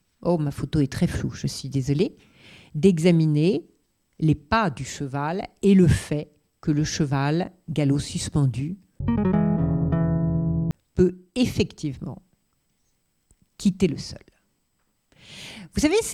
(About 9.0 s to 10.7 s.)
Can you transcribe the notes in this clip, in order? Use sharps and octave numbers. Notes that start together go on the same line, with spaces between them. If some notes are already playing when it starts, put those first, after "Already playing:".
Already playing: G#1 F#2 C#3
A#3
G#3
F#3
E3 G#3
E1 D#2 C#3
E3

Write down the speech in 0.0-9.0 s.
oh ma photo est très floue, je suis désolée, d'examiner les pas du cheval et le fait que le cheval, galop suspendu,